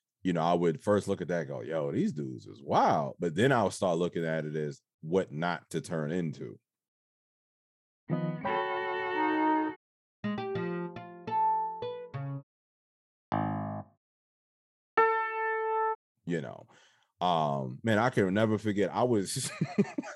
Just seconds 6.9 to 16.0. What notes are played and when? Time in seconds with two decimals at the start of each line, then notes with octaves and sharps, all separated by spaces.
8.10 D#3 F3 B3 D#5
8.45 F#4 A4 C#5 G5 B5
9.15 D#4
10.24 G#3
10.38 G4
10.55 F3
10.96 F4
11.27 A4
11.82 B4
12.14 C#3
13.32 G#1
14.97 A4